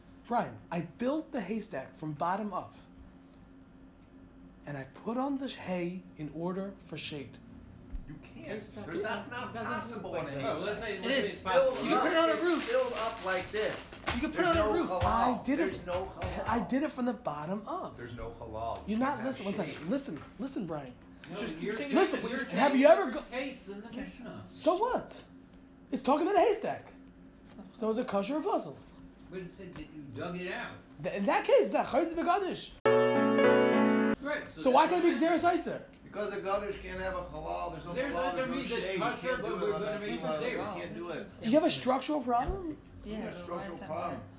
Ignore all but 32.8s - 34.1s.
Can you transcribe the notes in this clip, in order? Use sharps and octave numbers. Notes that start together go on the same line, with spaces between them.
B2 A4 C#5
A3 C#4
C#5
B2 B4
A3 C#4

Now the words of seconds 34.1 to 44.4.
Right. So why can't it be what I'm xeris eitzer? Because a Gaddish can't have a halal. There's no Xeris halal. Eitzer There's no means it's shade. You kosher, can't but do it we're gonna that make it halal. You can't do it. You have a structural problem. You have a structural problem.